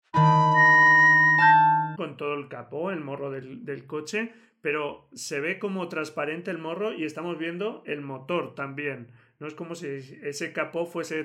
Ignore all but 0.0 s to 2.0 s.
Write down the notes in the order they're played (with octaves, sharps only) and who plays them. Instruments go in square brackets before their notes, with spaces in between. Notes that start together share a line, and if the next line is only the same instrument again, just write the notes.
[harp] D#3 D4 D#4 [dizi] B5
[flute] A#6
[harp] A5 F6 G6